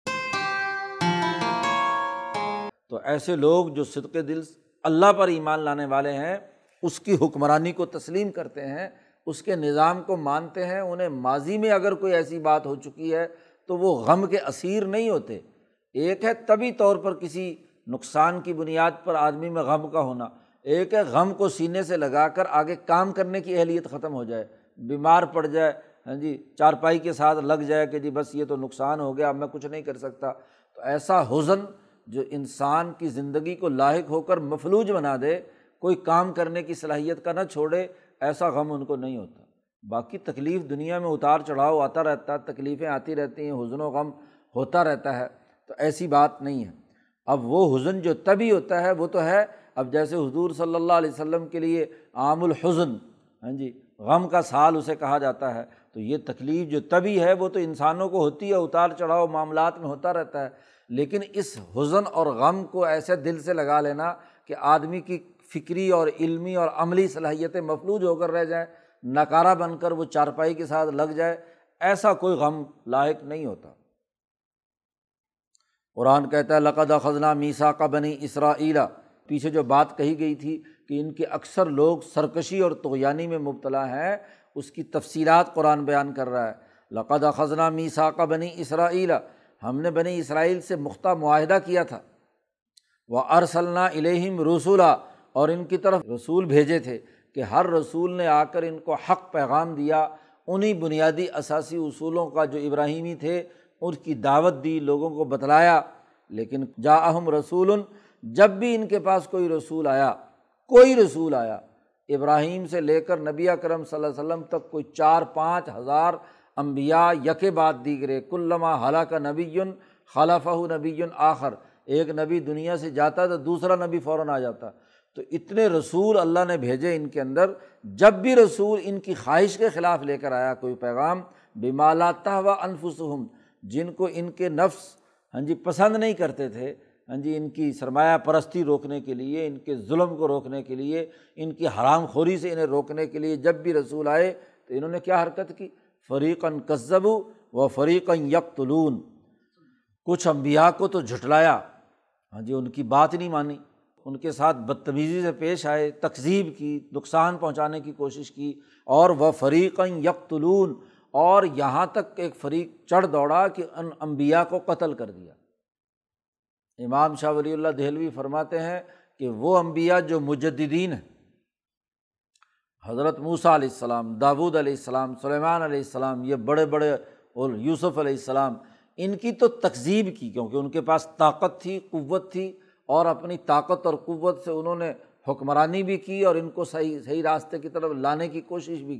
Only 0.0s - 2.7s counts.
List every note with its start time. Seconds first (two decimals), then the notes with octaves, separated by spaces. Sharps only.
0.07 C5
0.33 G4
1.01 F3
1.22 E4
1.41 A#3
1.63 C#5
2.34 G#3